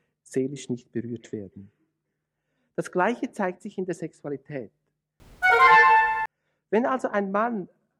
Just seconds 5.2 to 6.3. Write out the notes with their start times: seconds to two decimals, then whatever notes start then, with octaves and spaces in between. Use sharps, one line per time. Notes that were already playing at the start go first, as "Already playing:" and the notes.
5.43 F#5
5.51 A#4
5.60 C6
5.68 A5